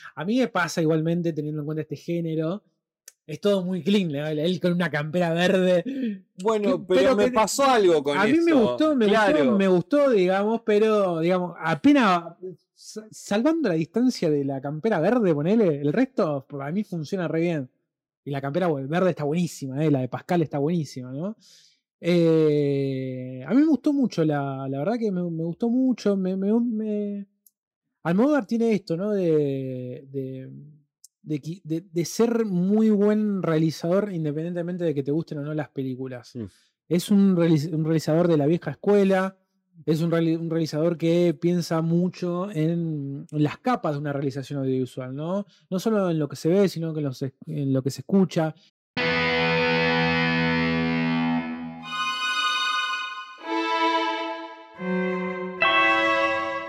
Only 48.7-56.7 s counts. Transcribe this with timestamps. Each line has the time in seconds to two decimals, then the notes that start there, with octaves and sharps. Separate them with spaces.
48.97 E3 B3
51.84 C6 D#6 F#6
53.44 E4 A4
54.78 F#3 C5
55.62 E4 C#5 E5 G5 C#6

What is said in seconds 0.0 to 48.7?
A mí me pasa igualmente, teniendo en cuenta este género, es todo muy clean, él con una campera verde. Bueno, pero, me pasó algo con eso. A mí me gustó, me gustó, me gustó, digamos, pero digamos, apenas salvando la distancia de la campera verde, ponele, el resto para mí funciona re bien. Y la campera verde está buenísima, ¿eh? la de Pascal está buenísima, ¿no? Eh, a mí me gustó mucho, la, la verdad que me, gustó mucho. Me, me, Almodóvar tiene esto, ¿no? De, de, de, ser muy buen realizador independientemente de que te gusten o no las películas. Mm. Es un, un realizador de la vieja escuela, es un, realizador que piensa mucho en, las capas de una realización audiovisual, ¿no? No solo en lo que se ve, sino que en, lo que se escucha,